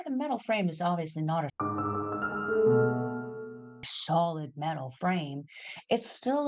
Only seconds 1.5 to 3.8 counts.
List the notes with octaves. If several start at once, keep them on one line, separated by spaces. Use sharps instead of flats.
G#2 D6
G#2 E6
G#3 E6
G#3 E6
F6
G#3
A3
B2